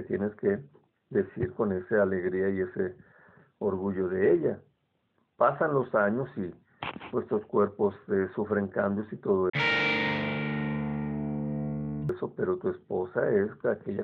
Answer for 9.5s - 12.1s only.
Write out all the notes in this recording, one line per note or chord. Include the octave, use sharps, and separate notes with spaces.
D2 A#4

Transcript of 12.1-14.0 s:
eso, pero tu esposa es aquella